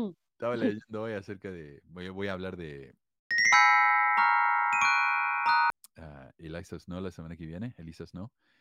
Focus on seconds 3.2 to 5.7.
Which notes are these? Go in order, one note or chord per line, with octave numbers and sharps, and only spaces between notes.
A#6
B6
C7
G#5 B5 E6 G6 C#7
A#5 C#6 F6
D#7
C#6 F#6 D7
A#5 D#6 F#6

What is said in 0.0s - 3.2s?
estaba leyendo hoy acerca de, voy, voy a hablar de,